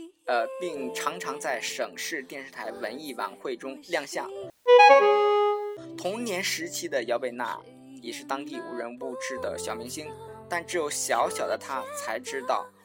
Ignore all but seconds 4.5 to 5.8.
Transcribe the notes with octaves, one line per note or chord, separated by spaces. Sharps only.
B4
G#5
C#5
G#4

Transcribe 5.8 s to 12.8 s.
童年时期的姚贝娜已是当地无人不知的小明星，但只有小小的她才知道，